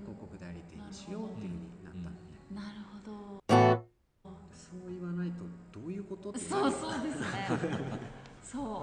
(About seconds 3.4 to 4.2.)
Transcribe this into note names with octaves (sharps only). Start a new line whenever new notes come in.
A2 E3 B3 F#4 A4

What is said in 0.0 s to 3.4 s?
広告代理店にしようっていうふうになったんだ。ね、なるほど。